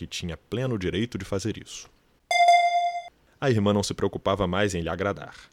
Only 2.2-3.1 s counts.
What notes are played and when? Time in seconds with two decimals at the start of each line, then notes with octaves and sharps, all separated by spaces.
2.31 F5
2.48 F5